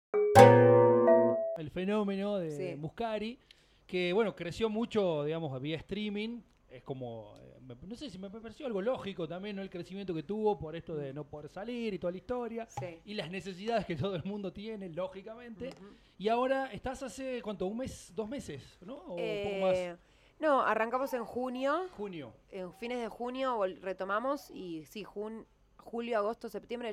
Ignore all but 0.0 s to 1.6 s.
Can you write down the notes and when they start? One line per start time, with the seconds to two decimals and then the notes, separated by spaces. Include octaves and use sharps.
0.14 G#4
0.35 A#2 B3 C#5 G5 A#5
1.07 E5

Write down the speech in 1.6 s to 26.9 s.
el fenómeno de Sí. Muscari, que bueno, creció mucho, digamos, vía streaming. Es como, eh, no sé si me pareció algo lógico también, ¿no? El crecimiento que tuvo por esto de no poder salir y toda la historia. Sí. Y las necesidades que todo el mundo tiene, lógicamente. Y ahora estás hace, ¿cuánto? ¿Un mes? ¿Dos meses? ¿No? ¿O un poco Eh, más? no, arrancamos en junio, Junio. en fines de junio retomamos y sí, jun- julio, agosto, septiembre,